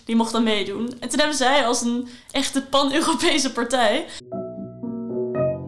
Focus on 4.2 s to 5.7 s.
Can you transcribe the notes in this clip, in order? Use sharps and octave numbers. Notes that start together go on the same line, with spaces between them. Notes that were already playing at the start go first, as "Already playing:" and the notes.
Already playing: B2
B1 E5
B1
A#3
B2
F#1 D#5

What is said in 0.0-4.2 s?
die mochten dan meedouen. En toen hebben zij als een echte pan-Europese partij.